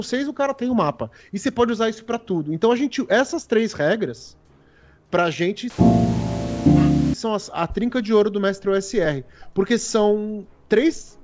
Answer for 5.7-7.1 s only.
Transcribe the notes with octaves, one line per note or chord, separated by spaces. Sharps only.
C2 A#2 F3 A3
D2 D3 F3 C4